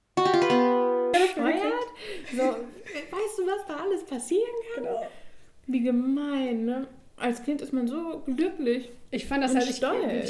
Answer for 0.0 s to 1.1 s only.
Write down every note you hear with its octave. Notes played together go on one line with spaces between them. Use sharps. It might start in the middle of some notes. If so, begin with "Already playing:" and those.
F#4
G4
F4
B4
B3